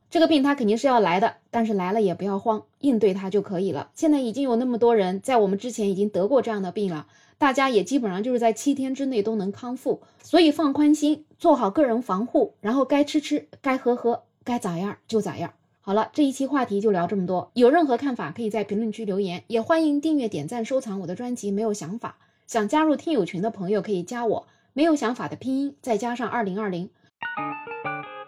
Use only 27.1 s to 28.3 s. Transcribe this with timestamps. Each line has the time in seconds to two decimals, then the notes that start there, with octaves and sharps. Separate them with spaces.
27.23 A#5 F#6
27.37 D3 D4 D#4 G#5 D#6
27.52 A5
27.67 A#4 A5
27.84 D3 C#5 G5 D6 F#6
28.03 G#4 C5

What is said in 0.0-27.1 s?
这个病它肯定是要来的，但是来了也不要慌，应对它就可以了。现在已经有那么多人在我们之前已经得过这样的病了，大家也基本上就是在七天之内都能康复。所以放宽心，做好个人防护，然后该吃吃，该喝喝，该咋样就咋样。好了，这一期话题就聊这么多。有任何看法，可以在评论区留言，也欢迎订阅、点赞、收藏我的专辑。没有想法，想加入听友群的朋友可以加我。没有想法的拼音再加上二零二零，